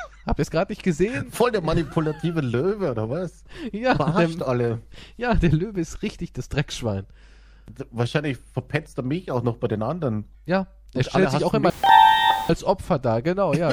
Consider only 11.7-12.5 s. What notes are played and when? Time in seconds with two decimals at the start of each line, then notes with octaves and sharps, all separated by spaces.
11.84 G5
11.86 A#5
11.89 A5